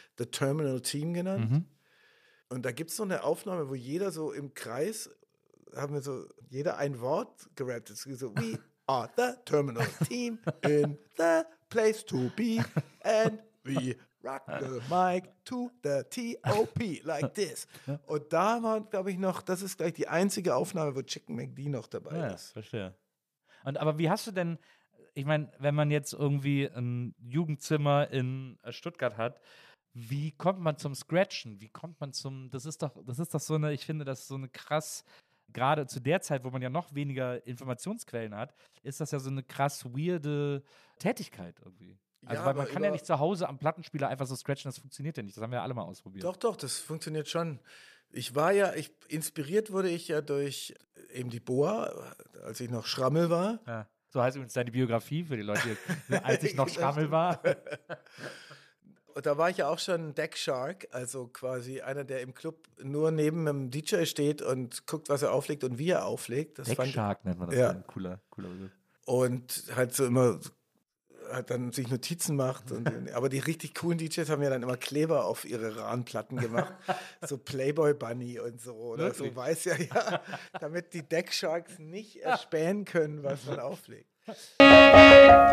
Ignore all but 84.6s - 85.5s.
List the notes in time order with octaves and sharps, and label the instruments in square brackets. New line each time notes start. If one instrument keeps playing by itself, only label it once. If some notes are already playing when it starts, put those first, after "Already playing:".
Already playing: [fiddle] C#4 [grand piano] C#5 D#5
[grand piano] D#5
[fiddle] C#4 [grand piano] D#5
[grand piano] C#5
C#5 F5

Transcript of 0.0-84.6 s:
The Terminal Team genannt. Und da gibt es noch eine Aufnahme, wo jeder so im Kreis, haben wir so, jeder ein Wort gerappt. Es ist so, we are the terminal team in the place to be and we rock the mic to the T.O.P. like this. Und da war, glaube ich, noch, das ist gleich die einzige Aufnahme, wo Chicken McD noch dabei Ja, ist. verstehe. Und aber wie hast du denn, ich meine, wenn man jetzt irgendwie ein Jugendzimmer in äh, Stuttgart hat, wie kommt man zum Scratchen? Wie kommt man zum, das ist doch, das ist doch so eine, ich finde, das ist so eine krass, gerade zu der Zeit, wo man ja noch weniger Informationsquellen hat, ist das ja so eine krass weirde Tätigkeit irgendwie. Also, Ja, weil man kann ja nicht zu Hause am Plattenspieler einfach so scratchen, das funktioniert ja nicht. Das haben wir alle mal ausprobiert. Doch, doch, das funktioniert schon. Ich war ja, ich, inspiriert wurde ich ja durch eben die Boa, als ich noch Schrammel war. Ja. So heißt übrigens deine Biografie für die Leute, als ich noch Schrammel war. Und da war ich ja auch schon Deck Shark, also quasi einer, der im Club nur neben einem DJ steht und guckt, was er auflegt und wie er auflegt. Das fand- Deckshark nennt man das. Ja. Cooler, cooler Begriff. Und halt so immer hat dann sich Notizen macht. Und, aber die richtig coolen DJs haben ja dann immer Kleber auf ihre Rahmenplatten gemacht. so Playboy Bunny und so. Oder so Wirklich? weiß ja, ja. Damit die Decksharks nicht erspähen können, was man auflegt.